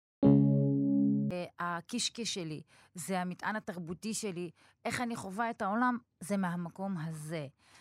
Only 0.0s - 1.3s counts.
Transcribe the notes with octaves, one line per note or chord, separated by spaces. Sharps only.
C#3 G#3 C#4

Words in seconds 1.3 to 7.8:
הקישקש שלי, זה המטען התרבותי שלי, איך אני חווה את העולם, זה מהמקום הזה.